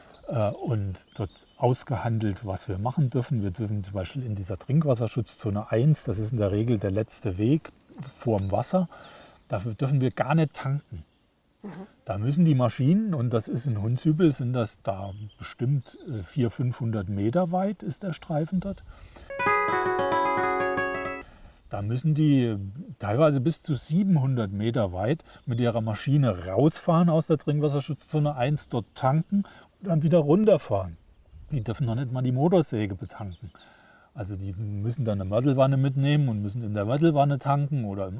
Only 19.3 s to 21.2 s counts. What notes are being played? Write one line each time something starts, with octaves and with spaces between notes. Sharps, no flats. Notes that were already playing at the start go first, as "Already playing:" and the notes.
Already playing: C#5
B4
G#4
E4 F#4
F#4
C#4
E4
G#4
F#4
G#4
C#5
C#5
E5
E5